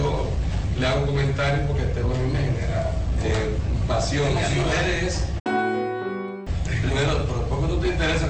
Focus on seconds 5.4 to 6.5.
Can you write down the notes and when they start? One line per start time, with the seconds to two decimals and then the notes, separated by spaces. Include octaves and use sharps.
5.46 A2 F#4
5.74 B3
6.02 G3